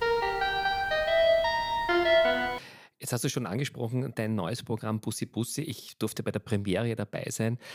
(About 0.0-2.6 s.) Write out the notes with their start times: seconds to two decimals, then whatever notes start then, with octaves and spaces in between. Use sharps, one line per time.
0.02 A#4
0.22 G4
0.41 G5
0.65 G5
0.91 D#5
1.07 E5
1.45 A#5
1.89 F4
2.05 E5
2.25 B3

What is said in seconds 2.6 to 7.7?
Jetzt hast du schon angesprochen, dein neues Programm Bussi Bussi. Ich durfte bei der Premiere dabei sein.